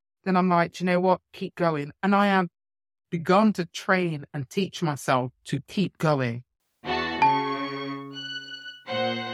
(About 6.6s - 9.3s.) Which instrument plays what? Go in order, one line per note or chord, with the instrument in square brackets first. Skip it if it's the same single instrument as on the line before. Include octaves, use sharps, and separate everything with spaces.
[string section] E2 F#4 A5
[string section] C#3 C#6 [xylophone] A5
[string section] F#6
A#2 C5 F#5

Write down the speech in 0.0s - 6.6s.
Then I'm like, you know what? Keep going. And I have begun to train and teach myself to keep going.